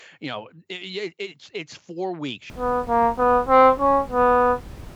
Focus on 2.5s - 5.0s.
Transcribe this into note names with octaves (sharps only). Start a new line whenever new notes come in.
B3
A#3
B3
C4
C#4
B3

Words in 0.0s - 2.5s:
You know, it, it, it's it's four weeks.